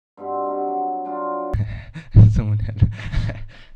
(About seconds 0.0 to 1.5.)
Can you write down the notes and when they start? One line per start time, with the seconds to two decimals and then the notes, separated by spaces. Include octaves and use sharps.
0.17 G2 B2 C4 G4
0.46 C3 F#4
0.68 F#3
1.05 F#3 D4 F4 F#4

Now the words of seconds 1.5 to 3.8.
ስሙን